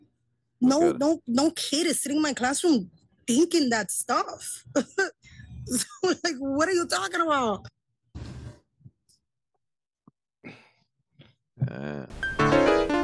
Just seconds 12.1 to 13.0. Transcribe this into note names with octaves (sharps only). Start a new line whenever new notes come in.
G6
A2 D3 A4 C#6
C#4 D#4 F4 A4 C5 C#5
E4 G#4 A#4 B4 D5
D4 F4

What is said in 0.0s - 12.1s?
No, no, no kid is sitting in my classroom thinking that stuff. so, like, what are you talking about?